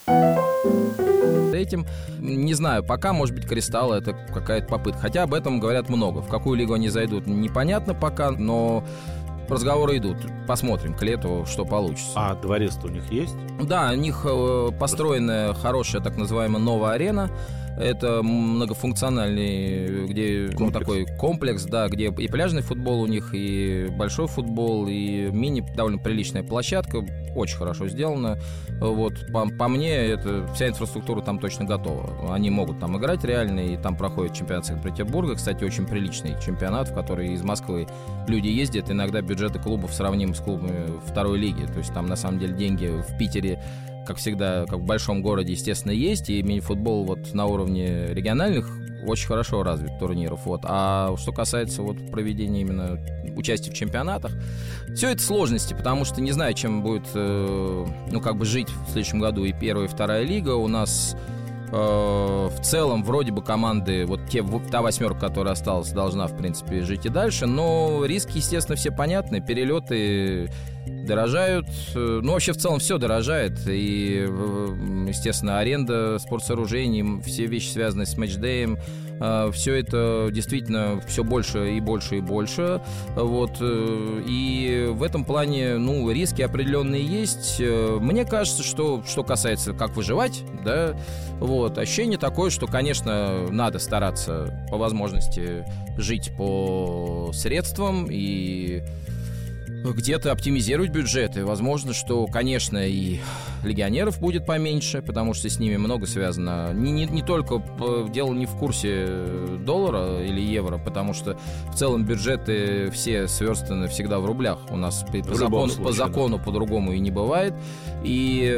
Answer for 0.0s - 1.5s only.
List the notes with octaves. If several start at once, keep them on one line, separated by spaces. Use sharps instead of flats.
E3 B3 F#5
E5
C5
A2 G3 B3
F#4
G4
E3 G3 B3 B4
G4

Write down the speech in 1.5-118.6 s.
этим. Не знаю, пока, может быть, Кристалл это какая-то попытка. Хотя об этом говорят много. В какую лигу они зайдут, непонятно пока, но разговоры идут. Посмотрим к лету, что получится. А дворец-то у них есть? Да, у них э, построена хорошая так называемая новая арена. Это многофункциональный, где ну, Комплекс. такой комплекс, да, где и пляжный футбол у них, и большой футбол, и мини довольно приличная площадка, очень хорошо сделано. Вот по, по мне, это вся инфраструктура там точно готова. Они могут там играть реально, и там проходит чемпионат Санкт-Петербурга, кстати, очень приличный чемпионат, в который из Москвы люди ездят. Иногда бюджеты клубов сравнимы с клубами второй лиги. То есть там на самом деле деньги в Питере как всегда, как в большом городе, естественно, есть, и мини-футбол вот на уровне региональных очень хорошо развит турниров. Вот. А что касается вот проведения именно участия в чемпионатах, все это сложности, потому что не знаю, чем будет, э, ну, как бы жить в следующем году и первая, и вторая лига. У нас э, в целом вроде бы команды, вот те, та восьмерка, которая осталась, должна, в принципе, жить и дальше, но риски, естественно, все понятны. Перелеты дорожают. Э, ну, вообще, в целом, все дорожает. И, естественно, аренда спортсооружений, все вещи, связанные с матчдеем, э, все это действительно все больше и больше и больше. Вот. Э, и в этом плане, ну, риски определенные есть. Мне кажется, что, что касается как выживать, да, вот, ощущение такое, что, конечно, надо стараться по возможности жить по средствам и где-то оптимизировать бюджеты. Возможно, что, конечно, и легионеров будет поменьше, потому что с ними много связано. Не, не, не только дело не в курсе доллара или евро, потому что в целом бюджеты все сверстаны всегда в рублях. У нас по, по закону, случае, по закону да. по-другому и не бывает. И